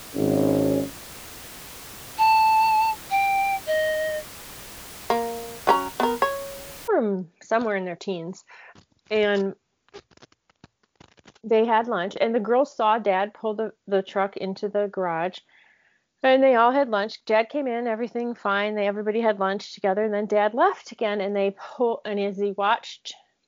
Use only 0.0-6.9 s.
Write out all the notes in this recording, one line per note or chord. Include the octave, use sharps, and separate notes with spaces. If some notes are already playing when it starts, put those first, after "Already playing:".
G#1 C#4
A5
G5
D#5
A#3
F#3 C#4 A#5
B3 A#4
C#5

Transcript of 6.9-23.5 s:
were somewhere in their teens, and they had lunch. And the girls saw dad pull the the truck into the garage and they all had lunch. Dad came in, everything fine. They everybody had lunch together, and then Dad left again. And they pull, and as he watched,